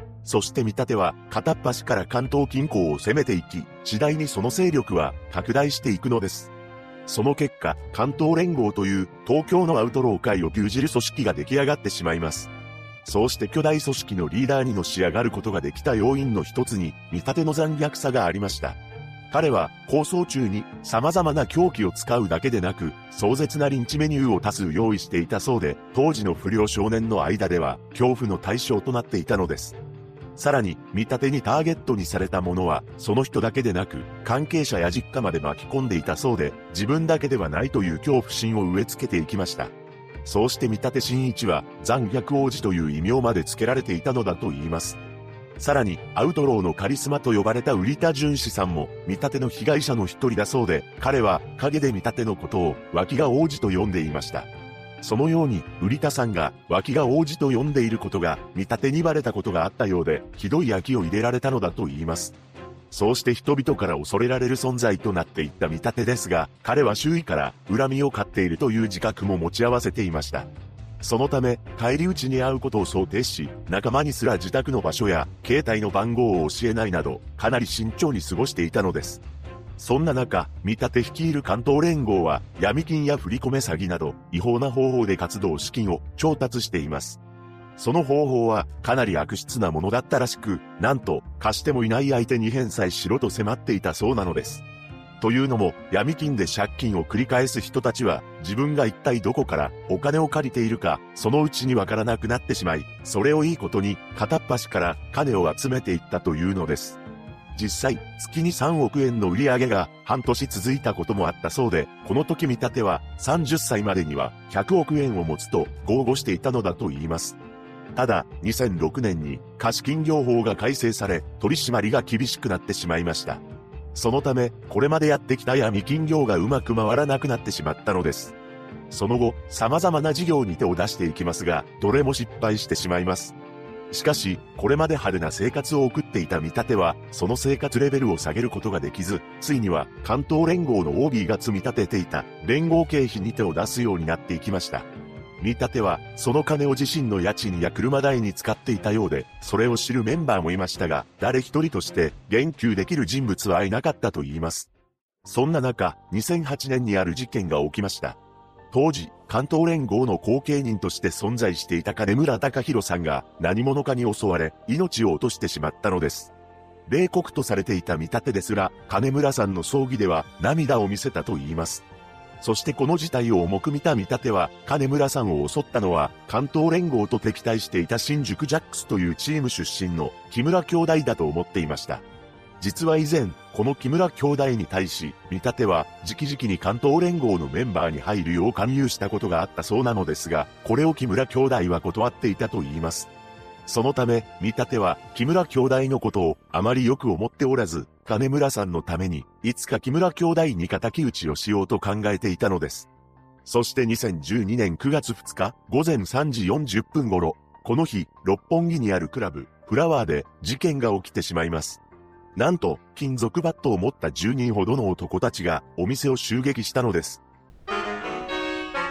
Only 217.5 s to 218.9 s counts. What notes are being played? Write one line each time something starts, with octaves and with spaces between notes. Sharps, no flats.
G#3 A3 F4 G4 A4 D#5
G#2
D#3 E3 F#3 A3 B3
D#4 F#4 C#5
F3 C#4